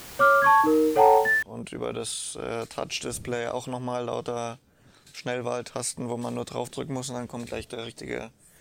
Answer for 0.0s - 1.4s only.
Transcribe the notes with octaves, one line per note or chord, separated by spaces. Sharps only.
C#5 D6 F6
A5 C#6 G#6
D#4 A#4
A4 C#5 F#5 G5 A5 A#5
A6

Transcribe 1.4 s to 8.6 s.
Und über das äh, Touch-Display auch nochmal lauter Schnellwahltasten, wo man nur draufdrücken muss und dann kommt gleich der richtige